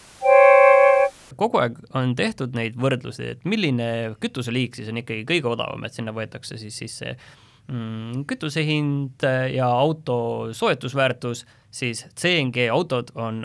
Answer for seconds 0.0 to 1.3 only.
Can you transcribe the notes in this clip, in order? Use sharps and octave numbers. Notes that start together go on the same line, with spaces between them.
C5 C#5 G5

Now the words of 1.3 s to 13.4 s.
kogu aeg on tehtud neid võrdlusi, et milline kütuseliik siis on ikkagi kõige odavam, et sinna võetakse siis sisse mm, kütuse hind äh, ja auto soetusväärtus, siis CNG autod on